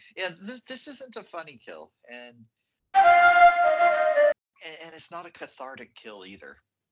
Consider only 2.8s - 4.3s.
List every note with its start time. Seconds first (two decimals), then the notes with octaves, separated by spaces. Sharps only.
2.95 G5
3.03 F5
3.64 D#5
3.77 F5
3.92 D#5
4.15 D5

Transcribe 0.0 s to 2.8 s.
Yeah. This, this isn't a funny kill, and